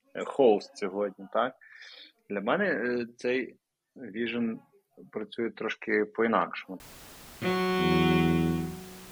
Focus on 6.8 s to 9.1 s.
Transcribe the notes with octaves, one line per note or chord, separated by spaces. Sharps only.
F#3
E2